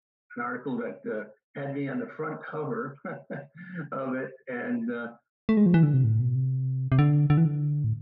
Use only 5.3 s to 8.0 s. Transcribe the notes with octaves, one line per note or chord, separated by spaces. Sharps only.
A3
G#3
F3
E3
D3
C3
A2
B2
C3
C3
D3
D3
E3
D3
A2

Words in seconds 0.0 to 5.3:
an article that uh, had me on the front cover of it and uh,